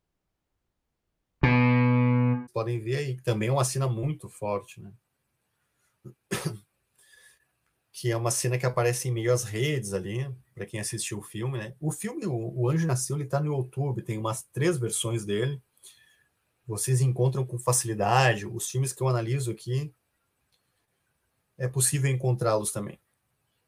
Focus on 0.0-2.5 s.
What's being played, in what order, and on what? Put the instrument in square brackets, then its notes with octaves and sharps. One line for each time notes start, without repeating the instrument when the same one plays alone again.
[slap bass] B2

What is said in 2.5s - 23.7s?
podem ver aí, também é uma cena muito forte, né? Que é uma cena que aparece em meio às redes ali, para quem assistiu o filme, né? O filme, o, o Anjo Nasceu, ele tá no YouTube, tem umas três versões dele. Vocês encontram com facilidade. Os filmes que eu analiso aqui, é possível encontrá-los também.